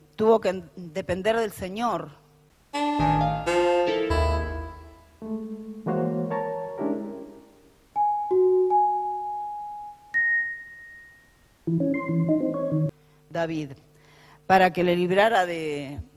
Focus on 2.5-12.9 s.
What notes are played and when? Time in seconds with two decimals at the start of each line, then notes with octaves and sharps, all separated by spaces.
2.74 D4
2.99 A1 D#3 G#5
3.21 F5
3.47 F3
3.87 E4 A4 A#4
4.10 G#1 D#2 E4
5.22 G#3 A3
5.86 E3 G#3 A#3 F#4 C5 C#5
6.30 A#4 C#5 A5 A#5
6.78 G#3 C#4 D4 E4 G4 A#4
7.96 G#5
8.31 F#4
8.70 G#5
10.14 A#6
11.67 E3
11.80 C#4
11.94 C6
12.09 E3
12.29 D#4
12.41 C4
12.54 C#5
12.72 D#3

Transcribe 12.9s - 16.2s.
David, para que le librara de,